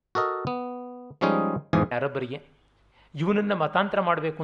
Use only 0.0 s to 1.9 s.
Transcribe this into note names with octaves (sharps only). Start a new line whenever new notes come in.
F#4 A4 A#4 D#5
B3
F3 G3 G#3 C#4 D#4 G#4
E2 G#2 E3 F3 G#4 G#5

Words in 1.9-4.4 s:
ಅರಬ್ಬರಿಗೆ. ಇವನನ್ನು ಮತಾಂತರ ಮಾಡಬೇಕು